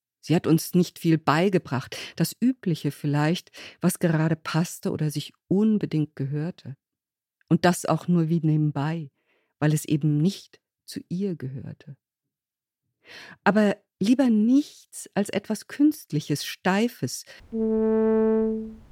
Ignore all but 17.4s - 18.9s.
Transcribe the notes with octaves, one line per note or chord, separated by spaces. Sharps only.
A3